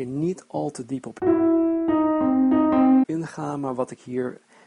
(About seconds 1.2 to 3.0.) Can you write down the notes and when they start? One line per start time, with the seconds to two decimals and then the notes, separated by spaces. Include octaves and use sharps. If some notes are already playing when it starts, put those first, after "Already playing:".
1.22 F#4
1.27 E4
1.88 D#4
2.21 C4
2.51 D#4
2.72 C4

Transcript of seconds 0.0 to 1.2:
niet al te diep op